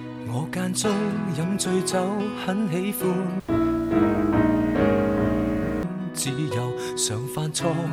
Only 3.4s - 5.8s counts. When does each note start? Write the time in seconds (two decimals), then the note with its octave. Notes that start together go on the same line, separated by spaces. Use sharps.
3.48 A#1 E4
3.91 G#2 D#3 E4
4.02 D#4
4.15 E4
4.32 A#1 D#4
4.75 G#2 D#3 C#4
5.17 A#1
5.63 D#3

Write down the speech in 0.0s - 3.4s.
我间中饮醉酒，很喜欢